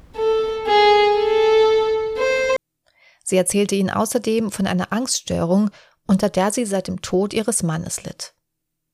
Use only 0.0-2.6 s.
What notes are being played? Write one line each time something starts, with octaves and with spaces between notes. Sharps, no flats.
A4
G#4
A4
C5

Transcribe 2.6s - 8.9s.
Sie erzählte ihnen außerdem von einer Angststörung, unter der sie seit dem Tod ihres Mannes litt.